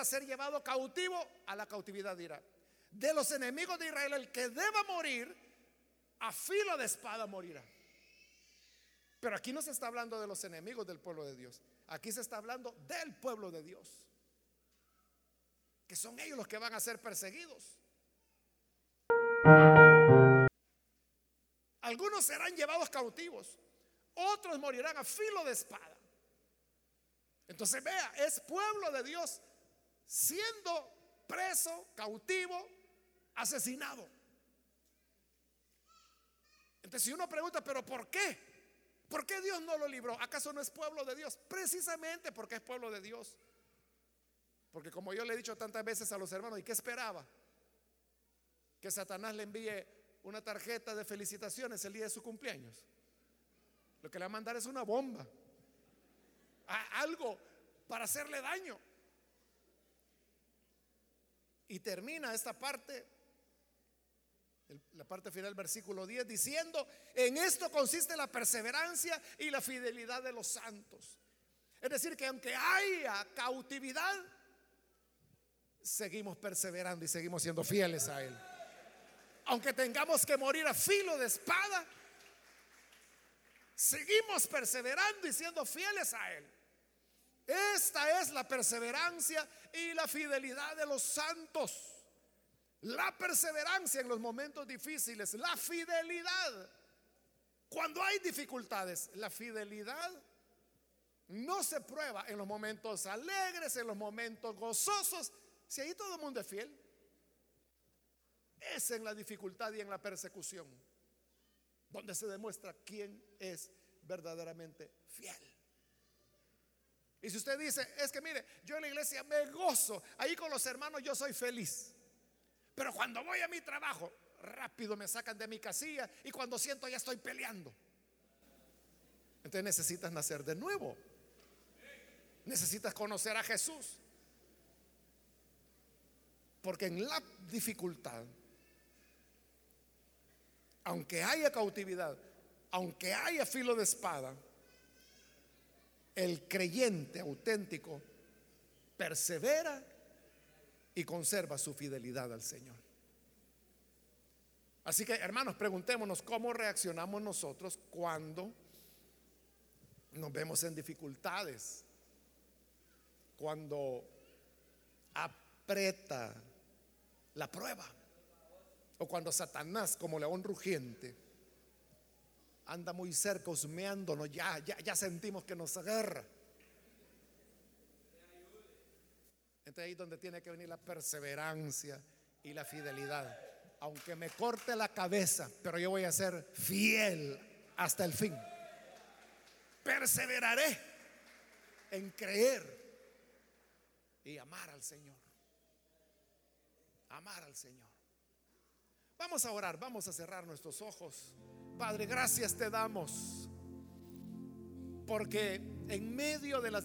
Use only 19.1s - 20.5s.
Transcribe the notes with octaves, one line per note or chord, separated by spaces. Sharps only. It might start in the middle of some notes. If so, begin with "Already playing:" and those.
Already playing: A#4
D#3 A#4
A#4
C3